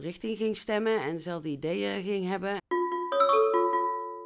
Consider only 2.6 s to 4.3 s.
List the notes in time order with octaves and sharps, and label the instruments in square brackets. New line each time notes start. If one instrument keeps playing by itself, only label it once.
[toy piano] F4
F4
C#5 D#6
E6
A4 C#6 D#6
F4
F4